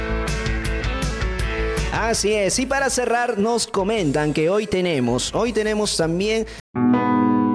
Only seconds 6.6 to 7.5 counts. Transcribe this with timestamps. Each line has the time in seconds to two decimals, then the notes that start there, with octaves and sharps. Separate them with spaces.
6.75 G#2 B2
6.93 B3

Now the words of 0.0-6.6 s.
Así es, y para cerrar nos comentan que hoy tenemos, hoy tenemos también